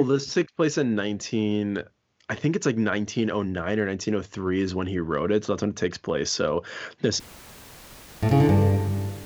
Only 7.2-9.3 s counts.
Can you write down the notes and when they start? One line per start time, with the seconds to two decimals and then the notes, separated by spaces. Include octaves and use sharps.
8.23 A2
8.31 C#3
8.40 D3
8.49 G2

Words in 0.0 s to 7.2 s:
this takes place in 19 I think it's like 1909 or 1903 is when he wrote it, so that's when it takes place. So this